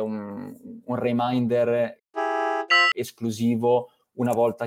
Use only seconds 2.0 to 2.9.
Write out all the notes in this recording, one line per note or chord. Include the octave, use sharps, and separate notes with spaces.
E4 G4 G#4
F4 C5 E6 B6 F7